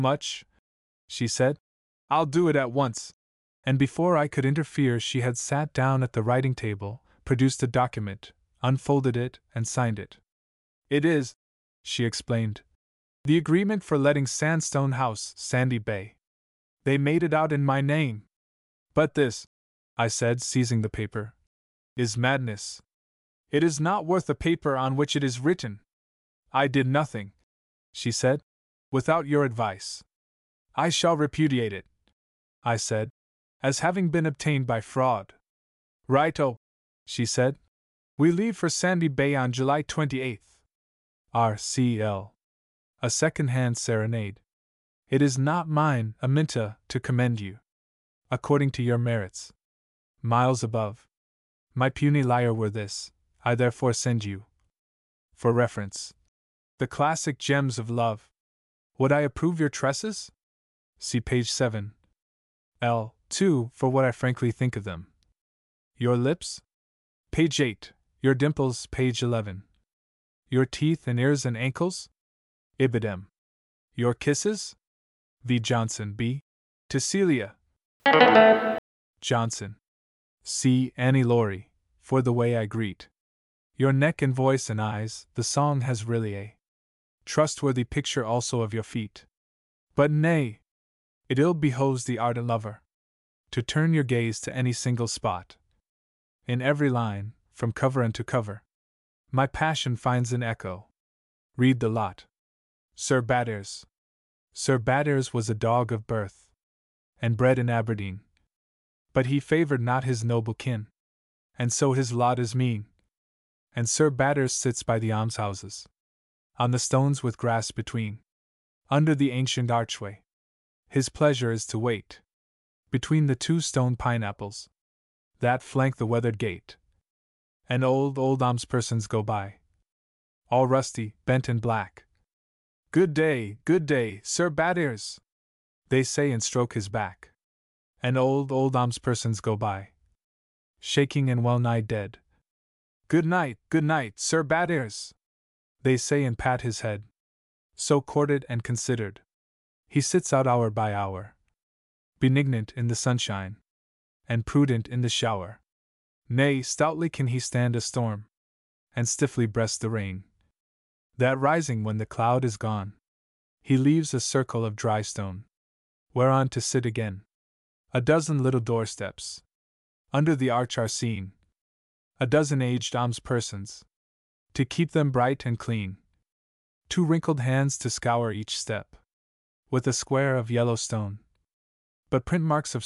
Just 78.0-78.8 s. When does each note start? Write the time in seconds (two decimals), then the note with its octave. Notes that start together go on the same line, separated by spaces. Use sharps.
78.06 C#4
78.13 D#3
78.21 B3
78.28 A2
78.35 A3